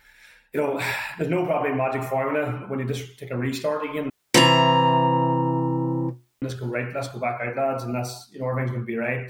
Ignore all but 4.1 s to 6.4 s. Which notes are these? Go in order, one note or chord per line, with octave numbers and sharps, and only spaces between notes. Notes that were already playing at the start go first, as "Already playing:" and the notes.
C3 E3 A#5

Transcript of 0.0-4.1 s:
you know, there's no probably magic formula when you just take a restart again.